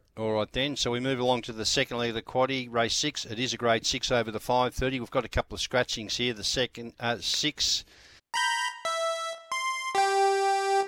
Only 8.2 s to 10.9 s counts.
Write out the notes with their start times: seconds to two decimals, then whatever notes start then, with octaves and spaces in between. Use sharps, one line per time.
8.34 A#5 B5 G6
8.85 E5
9.52 C6
9.95 G4 G5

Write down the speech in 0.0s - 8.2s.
All right then, so we move along to the second leg of the quaddy, race six. It is a grade six over the 530. We've got a couple of scratchings here. The second uh, six,